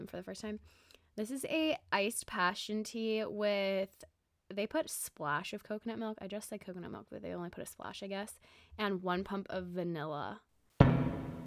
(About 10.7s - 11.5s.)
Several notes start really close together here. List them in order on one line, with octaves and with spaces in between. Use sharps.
C3 B3 E3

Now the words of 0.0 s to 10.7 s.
them for the first time. This is a iced passion tea with. They put splash of coconut milk. I just said coconut milk, but they only put a splash, I guess, and one pump of vanilla.